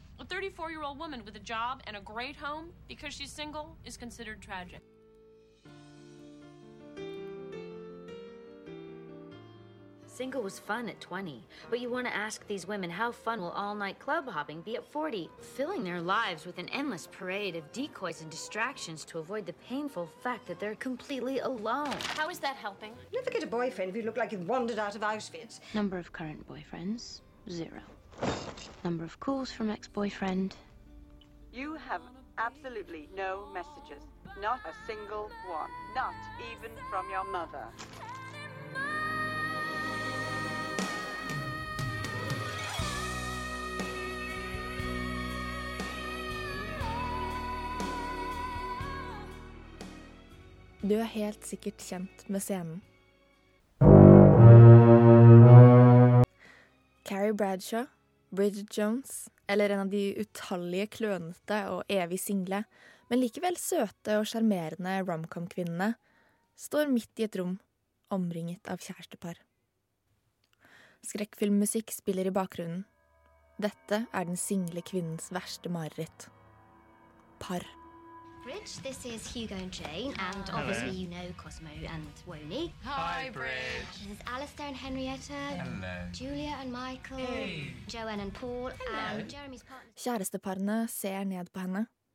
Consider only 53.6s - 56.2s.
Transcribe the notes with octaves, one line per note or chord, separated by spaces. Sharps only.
G1
A#2
B2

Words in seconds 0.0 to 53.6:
a 34 year old woman with a job and a great home because she's single is considered tragic. Single was fun at 20, but you want to ask these women how fun will all night club hopping be at 40, filling their lives with an endless parade of decoys and distractions to avoid the painful fact that they're completely alone. How is that helping? Never get a boyfriend if you look like you've wandered out of Auschwitz. Number of current boyfriends, zero. Number of calls from ex boyfriend. You have absolutely no messages. Not a single one. Not even from your mother. Du er helt sikkert kjent med scenen.